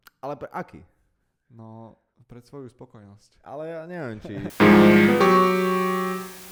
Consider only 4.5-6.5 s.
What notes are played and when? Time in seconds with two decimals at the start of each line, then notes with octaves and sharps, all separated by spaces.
4.60 G#2 D#3 F3 G3 G#3 E4
5.08 B3
5.20 F#3 G4 C#6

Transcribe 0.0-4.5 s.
Ale pre aký? No Pre svoju spokojnosť. Ale ja neviem, či